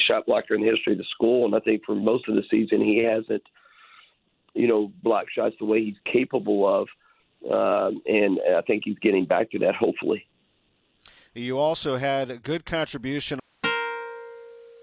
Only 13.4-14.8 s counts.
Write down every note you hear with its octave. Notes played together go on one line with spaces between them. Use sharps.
A#4 C5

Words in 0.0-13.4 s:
shot blocker in the history of the school, and I think for most of the season he hasn't you know, block shots the way he's capable of. Um, and I think he's getting back to that, hopefully. You also had a good contribution